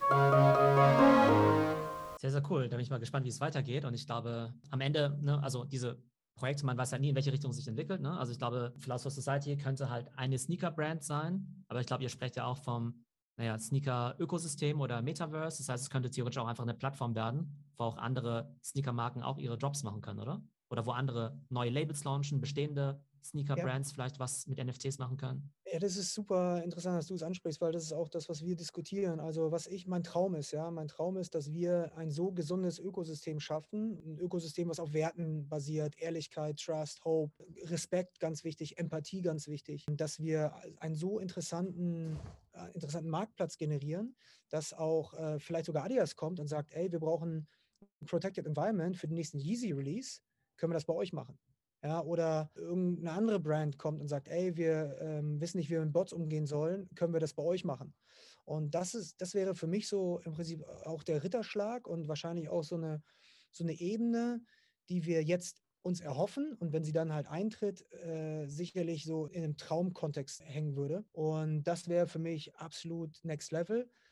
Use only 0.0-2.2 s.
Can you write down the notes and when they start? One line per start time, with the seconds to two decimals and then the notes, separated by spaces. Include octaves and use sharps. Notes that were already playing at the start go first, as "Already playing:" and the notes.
Already playing: C#5
0.10 C#3 F5
0.32 C#3 D#5
0.55 C#3 D#5
0.77 A#3 C#5
0.99 C#4 C5
1.21 G#2
1.28 A#4
1.43 D#3